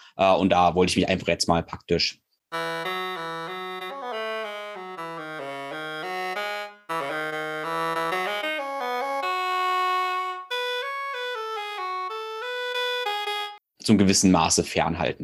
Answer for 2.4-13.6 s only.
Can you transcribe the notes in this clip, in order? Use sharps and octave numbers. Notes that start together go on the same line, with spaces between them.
E3
F#3
E3
F#3
F#3
C#4
B3
A3
G#3
F#3
E3
D#3
C#3
D#3
F#3
G#3
E3
C#3
D#3
D#3
E3
E3
F#3
G#3
D#4
C#4
B3
C#4
F#4
B4
C#5
B4
A4
G#4
F#4
A4
B4
B4
G#4
G#4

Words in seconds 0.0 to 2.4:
Äh, und da wollte ich mich einfach jetzt mal praktisch